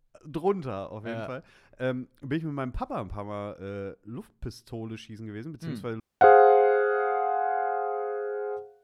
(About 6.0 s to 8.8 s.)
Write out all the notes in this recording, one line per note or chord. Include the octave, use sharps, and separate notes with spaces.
G#4 C5 F5 F#5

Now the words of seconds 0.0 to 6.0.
drunter auf jeden Ja. Fall. Ähm, bin ich mit meinem Papa ein paar Mal äh, Luftpistole schießen gewesen, beziehungsweise Hm.